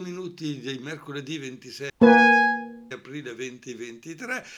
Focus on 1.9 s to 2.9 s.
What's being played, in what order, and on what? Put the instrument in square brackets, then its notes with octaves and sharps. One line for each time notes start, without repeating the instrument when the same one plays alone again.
[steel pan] A#3 B4 [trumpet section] G#5